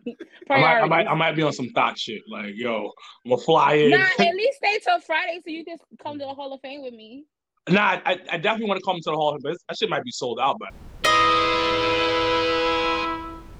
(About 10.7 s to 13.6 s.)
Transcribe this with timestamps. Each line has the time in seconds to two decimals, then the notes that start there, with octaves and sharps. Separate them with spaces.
11.05 E4 G#4 B4 C5 D#5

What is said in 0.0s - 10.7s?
I, might, I might, I might be on some thought shit. Like, yo, I'm gonna fly in. Nah, at least stay till Friday so you can come to the Hall of Fame with me. Nah, I, I definitely want to come to the Hall of Fame, but that shit might be sold out by